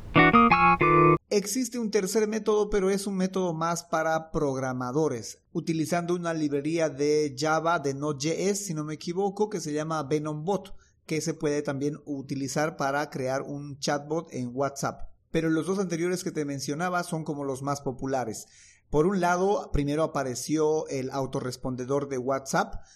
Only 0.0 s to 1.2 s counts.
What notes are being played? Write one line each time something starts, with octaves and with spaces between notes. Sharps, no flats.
E3 D4 F#4
A#3 D#6
F3 G#5 C#6 E6 F6
D#3 F4 A4 B4 D6